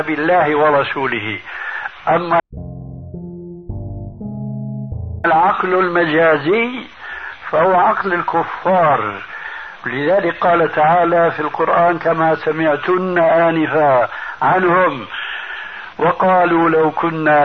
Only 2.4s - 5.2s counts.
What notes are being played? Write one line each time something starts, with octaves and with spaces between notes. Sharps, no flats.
C2 F2
F3
G1 G2 A#2 D3
C3 G#3
E2 A2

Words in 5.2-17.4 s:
العقل المجازي فهو عقل الكفار. لذلك قال تعالى في القرآن كما سمعتن آنفا عنهم وقالوا لو كنا